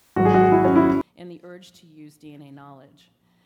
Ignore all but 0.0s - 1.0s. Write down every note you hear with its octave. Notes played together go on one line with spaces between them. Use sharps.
G#1 G#2 F#3 F#4
G#4
F#4
E4
C#4
E4